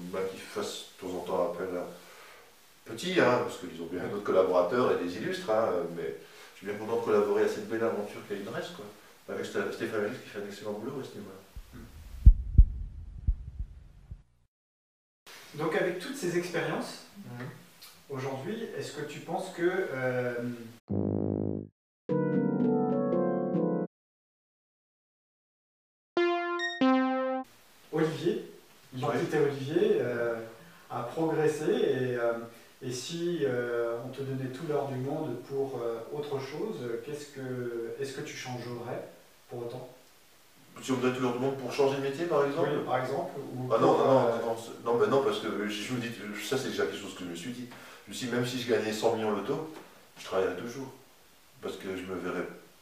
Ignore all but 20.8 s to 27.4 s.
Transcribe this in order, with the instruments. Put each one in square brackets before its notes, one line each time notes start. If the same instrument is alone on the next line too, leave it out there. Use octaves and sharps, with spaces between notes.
[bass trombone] G#1 [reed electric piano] G2
[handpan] D3 F#3 A#3 D#4 A#4 B4
F#3 G3 A3 B3 C#4 A#4
B3 A4
B3 C#5
F#3 A3 F4 C5
F3 G#3 D#4 F4 A4 B4
[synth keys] F4
A#6
C4